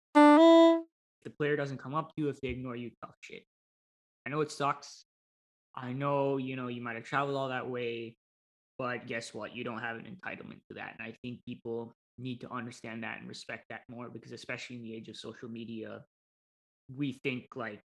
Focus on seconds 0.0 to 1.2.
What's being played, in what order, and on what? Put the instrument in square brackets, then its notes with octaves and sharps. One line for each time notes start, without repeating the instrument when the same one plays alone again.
[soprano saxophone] D4
E4